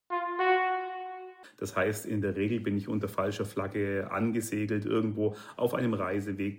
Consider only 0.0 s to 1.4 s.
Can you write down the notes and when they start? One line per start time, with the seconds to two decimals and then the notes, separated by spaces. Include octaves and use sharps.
0.10 F4
0.39 F#4